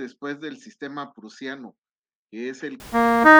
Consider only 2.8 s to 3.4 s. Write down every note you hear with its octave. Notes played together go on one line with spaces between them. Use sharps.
A#3
D#4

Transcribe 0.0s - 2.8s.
después del sistema prusiano, que es el